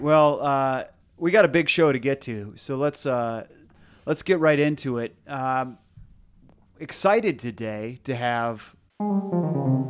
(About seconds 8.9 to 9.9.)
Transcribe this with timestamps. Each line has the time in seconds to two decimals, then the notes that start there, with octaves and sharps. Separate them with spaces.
9.00 G#3
9.10 G3
9.32 F3
9.43 D#3
9.54 C#3
9.65 C3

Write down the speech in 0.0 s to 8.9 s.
Well, uh, we got a big show to get to, so let's uh, let's get right into it. Um, excited today to have